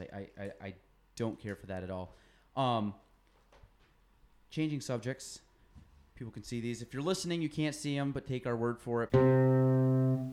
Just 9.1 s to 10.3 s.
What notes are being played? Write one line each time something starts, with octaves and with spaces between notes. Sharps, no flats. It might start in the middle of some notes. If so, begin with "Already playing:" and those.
C3